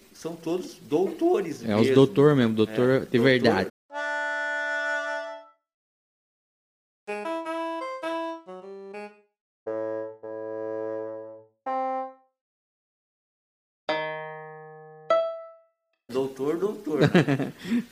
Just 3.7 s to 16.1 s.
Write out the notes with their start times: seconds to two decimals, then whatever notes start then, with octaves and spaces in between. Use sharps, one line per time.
3.92 D4 E5
7.08 G#3
7.25 E4
7.46 E4
7.81 C5
8.03 E4
8.47 F#3
8.62 G3
8.94 G#3
9.67 A2
10.23 A2
11.66 C4
13.89 D#3
15.10 E5